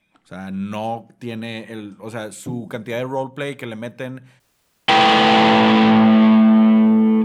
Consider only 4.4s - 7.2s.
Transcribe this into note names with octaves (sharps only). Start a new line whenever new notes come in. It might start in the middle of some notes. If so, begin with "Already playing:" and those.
A3 E4 B4 G5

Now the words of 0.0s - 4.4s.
O sea, no tiene el, o sea, su cantidad de roleplay que le meten